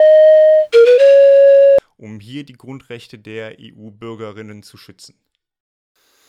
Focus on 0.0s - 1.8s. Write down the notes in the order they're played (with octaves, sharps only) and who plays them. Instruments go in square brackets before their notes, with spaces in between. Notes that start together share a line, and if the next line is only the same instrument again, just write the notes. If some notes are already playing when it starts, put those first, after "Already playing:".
Already playing: [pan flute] D#5
A#4
B4
C#5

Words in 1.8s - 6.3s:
um hier die Grundrechte der EU-Bürgerinnen zu schützen.